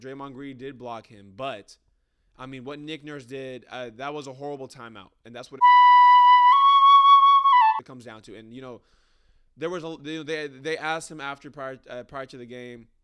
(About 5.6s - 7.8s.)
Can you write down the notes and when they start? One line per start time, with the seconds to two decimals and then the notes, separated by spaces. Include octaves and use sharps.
5.61 B5
6.52 C#6
7.43 C#6
7.53 B5
7.61 A5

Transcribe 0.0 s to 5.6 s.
Draymond Green did block him, but I mean, what Nick Nurse did uh, that was a horrible timeout, and that's what